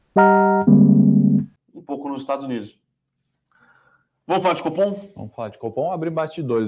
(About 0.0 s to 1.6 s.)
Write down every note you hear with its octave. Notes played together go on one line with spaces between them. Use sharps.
G3 G4 D#5 F#5 A#5 F6
D3 G3 G#3 A#3 C4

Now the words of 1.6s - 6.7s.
um pouco nos Estados Unidos. Vamos falar de Copom? Vamos falar de Copom. Abrir bastidores.